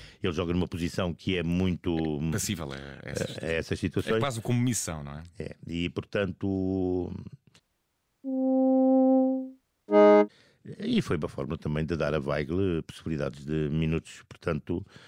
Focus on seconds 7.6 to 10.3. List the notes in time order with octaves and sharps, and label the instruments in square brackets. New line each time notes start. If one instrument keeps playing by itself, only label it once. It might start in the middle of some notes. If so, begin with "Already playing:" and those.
[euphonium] C4
[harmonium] G#3 D#4 G#4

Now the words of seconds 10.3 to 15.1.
E foi uma forma também de dar a Weigl possibilidades de minutos, portanto,